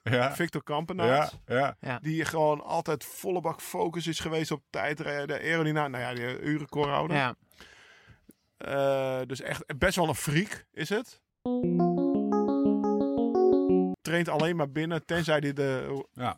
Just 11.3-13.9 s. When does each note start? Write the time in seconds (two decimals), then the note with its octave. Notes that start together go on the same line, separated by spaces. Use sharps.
11.46 B3
11.63 F3
11.79 F4
11.98 C#4
12.15 G#3
12.32 G#4
12.48 C#4
12.65 G#3
12.84 G#4
13.00 C#4
13.18 A#3
13.35 F#4
13.53 C#4
13.69 F#3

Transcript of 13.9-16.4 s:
Traint alleen maar binnen, tenzij hij de, Ja.